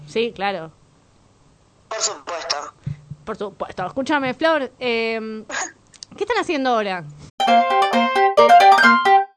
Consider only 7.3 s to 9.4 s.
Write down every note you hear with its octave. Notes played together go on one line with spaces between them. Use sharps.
G5
A#3 C5 F5
G4
D5
A#3 C5
G4
A#3 A#4 D5
C5 F5
G4 D5 G5
A#5 D6
G6
A#3 C6 F6
G4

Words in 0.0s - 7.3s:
Sí, claro. Por supuesto. Por supuesto. Escúchame, Flor, eh, ¿qué están haciendo ahora?